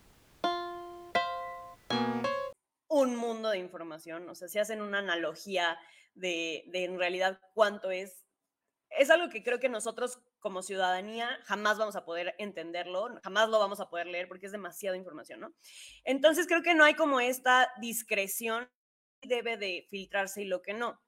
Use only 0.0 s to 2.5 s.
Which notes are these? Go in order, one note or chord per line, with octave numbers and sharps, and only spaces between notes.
F4
C5 F5 B6
B2 A#3 B3 G#5
C5 C#5